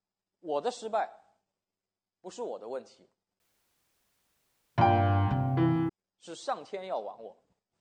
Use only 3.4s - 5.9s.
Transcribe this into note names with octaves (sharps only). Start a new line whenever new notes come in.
G2 A#2 G5
C3
E3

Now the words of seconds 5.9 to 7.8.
是上天要亡我，